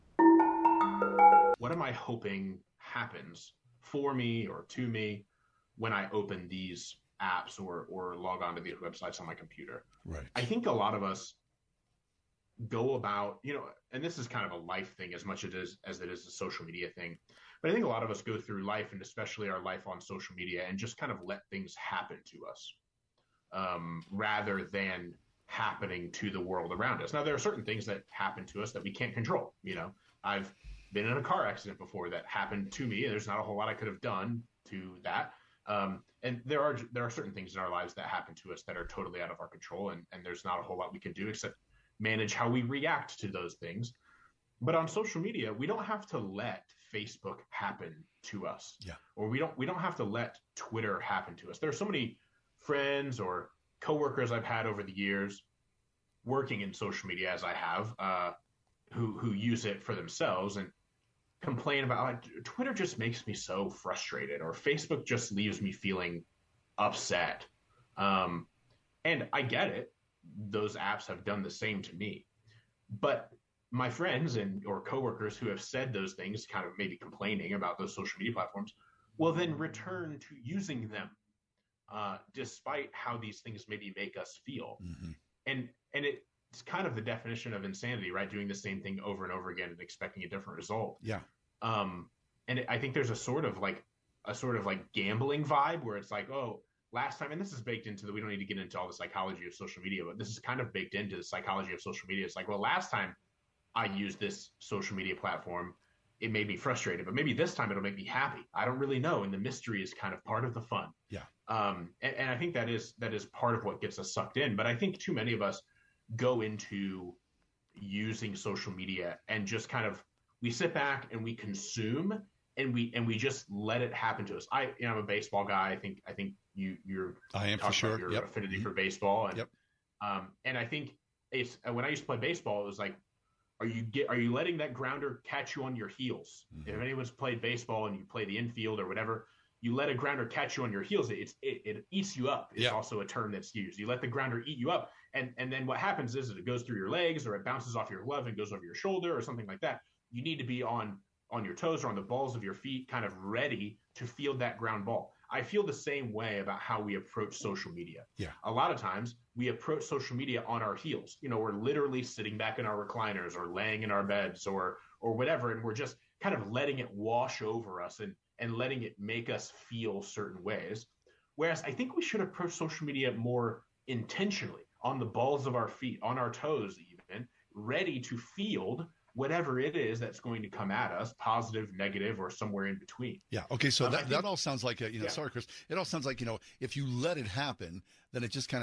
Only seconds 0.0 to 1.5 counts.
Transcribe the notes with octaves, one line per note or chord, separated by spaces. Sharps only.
E4
A5
A#5
D#6
B4
G#5
B4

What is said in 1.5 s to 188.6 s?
What am I hoping happens for me or to me when I open these apps or or log on to these websites on my computer. Right. I think a lot of us go about, you know, and this is kind of a life thing as much as it is as it is a social media thing. But I think a lot of us go through life and especially our life on social media and just kind of let things happen to us um, rather than happening to the world around us. Now there are certain things that happen to us that we can't control. You know, I've been in a car accident before that happened to me. and There's not a whole lot I could have done to that. Um, and there are there are certain things in our lives that happen to us that are totally out of our control, and, and there's not a whole lot we can do except manage how we react to those things. But on social media, we don't have to let Facebook happen to us, Yeah. or we don't we don't have to let Twitter happen to us. There are so many friends or coworkers I've had over the years working in social media as I have, uh, who who use it for themselves and complain about like Twitter just makes me so frustrated or Facebook just leaves me feeling upset. Um, and I get it. Those apps have done the same to me. But my friends and or coworkers who have said those things, kind of maybe complaining about those social media platforms, will then return to using them, uh, despite how these things maybe make us feel. And and it's kind of the definition of insanity, right? Doing the same thing over and over again and expecting a different result. Yeah. Um, and I think there's a sort of like a sort of like gambling vibe where it's like, oh, last time, and this is baked into the. We don't need to get into all the psychology of social media, but this is kind of baked into the psychology of social media. It's like, well, last time I used this social media platform, it made me frustrated, but maybe this time it'll make me happy. I don't really know, and the mystery is kind of part of the fun. Yeah. Um, and, and I think that is that is part of what gets us sucked in. But I think too many of us go into using social media and just kind of we sit back and we consume and we and we just let it happen to us. I you know, I'm a baseball guy. I think I think you you're I am for sure. your Yep. affinity for baseball and Yep. um and I think it's when I used to play baseball, it was like are you get are you letting that grounder catch you on your heels? Mm-hmm. If anyone's played baseball and you play the infield or whatever, you let a grounder catch you on your heels, it, it, it eats you up. It's Yeah. also a term that's used. You let the grounder eat you up, and and then what happens is it goes through your legs, or it bounces off your glove and goes over your shoulder, or something like that. You need to be on on your toes or on the balls of your feet, kind of ready to field that ground ball. I feel the same way about how we approach social media. Yeah. A lot of times we approach social media on our heels. You know, we're literally sitting back in our recliners or laying in our beds or or whatever, and we're just kind of letting it wash over us and and letting it make us feel certain ways. Whereas I think we should approach social media more intentionally, on the balls of our feet, on our toes, even ready to field whatever it is that's going to come at us, positive, negative, or somewhere in between. Yeah. Okay. So Um, that, think- that all sounds like a, you know, Yeah. sorry, Chris. It all sounds like, you know, if you let it happen, then it just kind